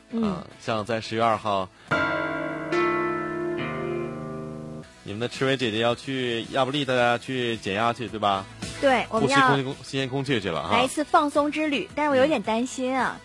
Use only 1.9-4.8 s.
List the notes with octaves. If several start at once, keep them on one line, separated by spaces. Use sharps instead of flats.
F#1 D#3 E4 F6
A3 F4
D#2 C3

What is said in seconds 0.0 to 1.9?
嗯啊，像在十月二号，